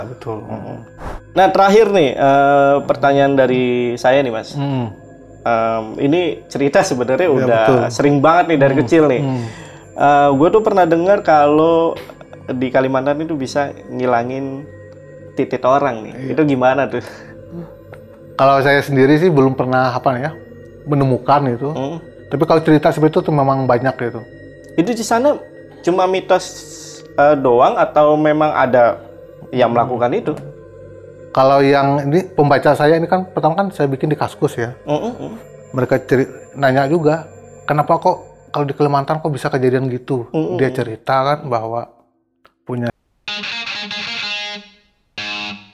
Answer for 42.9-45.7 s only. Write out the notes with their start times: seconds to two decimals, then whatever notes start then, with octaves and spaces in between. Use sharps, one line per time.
43.28 G#3
43.52 A#3
43.76 G#3
43.91 G#3
44.07 A#3
44.23 G#3
45.18 G#2